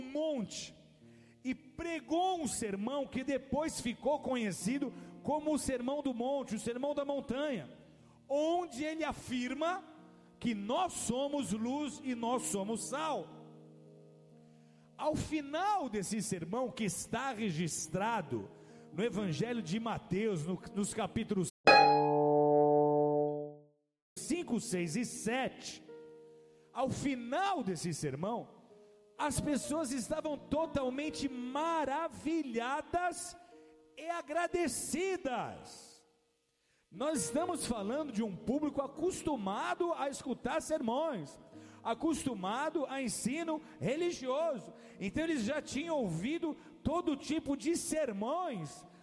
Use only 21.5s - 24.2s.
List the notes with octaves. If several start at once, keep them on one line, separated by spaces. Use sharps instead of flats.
D3 G#5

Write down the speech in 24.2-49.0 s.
5, 6 e 7, ao final desse sermão, as pessoas estavam totalmente maravilhadas e agradecidas. Nós estamos falando de um público acostumado a escutar sermões, acostumado a ensino religioso. Então eles já tinham ouvido todo tipo de sermões